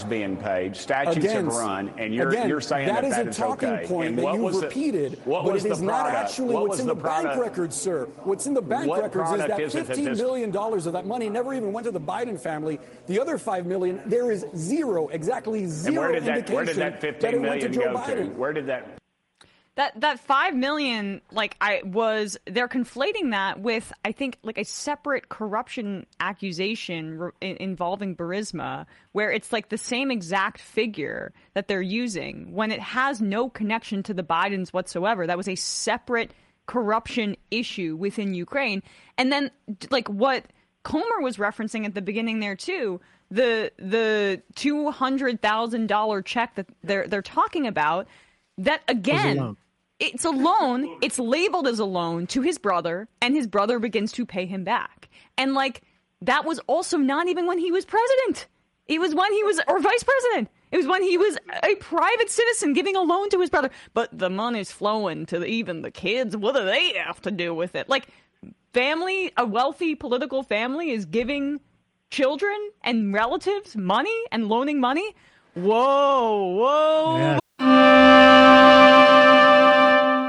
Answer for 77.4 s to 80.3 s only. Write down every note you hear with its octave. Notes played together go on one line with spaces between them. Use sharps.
C4 D5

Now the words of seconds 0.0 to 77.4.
being paid. Statutes Again, have run, and you're, again, you're saying that that is that a is talking okay. point and that what you've was the- repeated, what but was it the not product? actually What what's in the the, bank records, sir. What's in the bank What records is that is it that fifteen this- million dollars of that money never even went to the Biden family. The other five million, there is zero, exactly And zero where did that, indication where did that that it went to Joe Biden. to? Where did that That that five million, like I was, they're conflating that with I think like a separate corruption accusation re- involving Burisma, where it's like the same exact figure that they're using when it has no connection to the Bidens whatsoever. That was a separate corruption issue within Ukraine, and then like what Comer was referencing at the beginning there too. The the two hundred thousand dollar check that they're they're talking about. That again. It's a loan. It's labeled as a loan to his brother, and his brother begins to pay him back. And like that was also not even when he was president. It was when he was or vice president. It was when he was a private citizen giving a loan to his brother. But the money's flowing to the, even the kids. What do they have to do with it? Like family, a wealthy political family is giving children and relatives money and loaning money. Whoa, whoa, Yes.